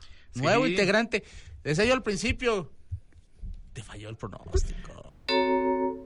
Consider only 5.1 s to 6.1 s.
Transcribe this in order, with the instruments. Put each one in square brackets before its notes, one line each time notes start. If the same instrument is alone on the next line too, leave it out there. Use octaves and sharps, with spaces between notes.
[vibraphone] C4 F#4 A4 C#5 A#5